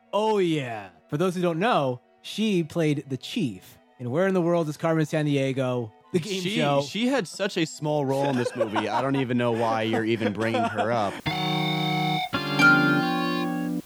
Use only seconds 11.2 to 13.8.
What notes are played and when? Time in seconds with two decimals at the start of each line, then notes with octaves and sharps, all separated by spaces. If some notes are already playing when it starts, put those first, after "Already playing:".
11.27 D#3 F#3 F5 F#5
12.34 D3 G3 C#4 F4
12.59 F3 B3 D4 G5 F6
13.03 C#5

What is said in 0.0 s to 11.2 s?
Oh yeah. For those who don't know, she played the chief in Where in the World is Carmen Sandiego, the game she, show. She had such a small role in this movie. I don't even know why you're even bringing her up.